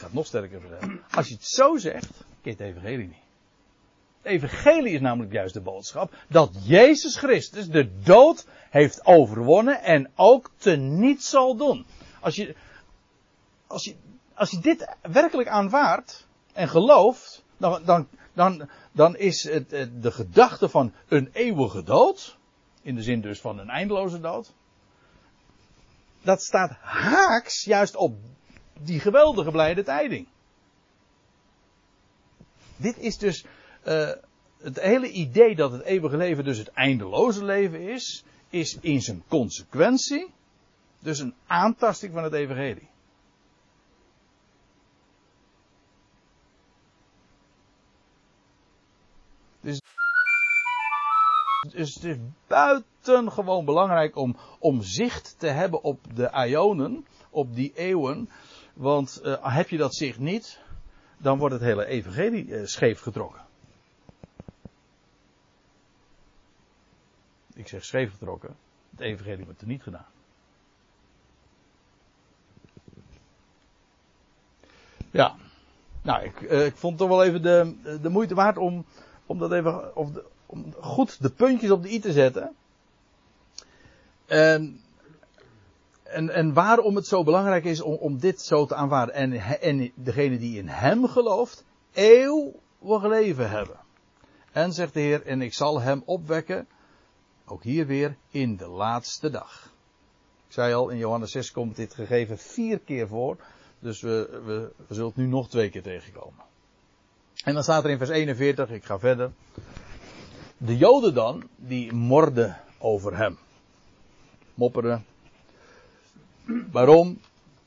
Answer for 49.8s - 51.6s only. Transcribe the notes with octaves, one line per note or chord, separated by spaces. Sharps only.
F6
F#6
D7
D7
B5
A5
D6
E6
D#6
C#6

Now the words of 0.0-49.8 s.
het nog sterker vertellen. Als je het zo zegt, je het evangelie niet. Het evangelie is namelijk juist de boodschap dat Jezus Christus de dood heeft overwonnen en ook teniet zal doen. Als je, als je, als je dit werkelijk aanvaardt en gelooft, dan, dan, dan, dan is het de gedachte van een eeuwige dood, in de zin dus van een eindeloze dood, dat staat haaks juist op die geweldige blijde tijding. Dit is dus uh, het hele idee dat het eeuwige leven dus het eindeloze leven is, is in zijn consequentie dus een aantasting van het evangelie. Dus,